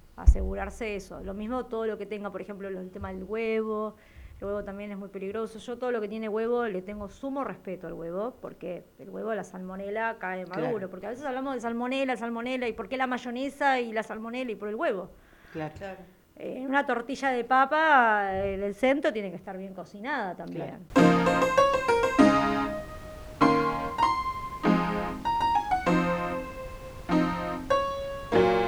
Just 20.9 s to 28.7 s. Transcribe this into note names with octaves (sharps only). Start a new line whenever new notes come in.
C#3 F3 A#3 D#4 C5
C5
C5
C#5
C5
A#4
C5
C#3 G#3 D#4 D#5
D#3 A#3 C#4 C6
A#5
C6
F3 G#3 C4 D#4
A#5
A#5
G#5
F#5
F3 C4 D#4 C5
F3 C4 D#4
C#5
A#2 F#3 A#3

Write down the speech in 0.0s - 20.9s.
Asegurarse eso. Lo mismo todo lo que tenga, por ejemplo, el tema del huevo. El huevo también es muy peligroso. Yo todo lo que tiene huevo le tengo sumo respeto al huevo, porque el huevo, la salmonela cae maduro. Porque a veces hablamos de salmonela, salmonela, y por qué la mayonesa y la salmonela y por el huevo. Claro. claro en una tortilla de papa, en el centro tiene que estar bien cocinada también,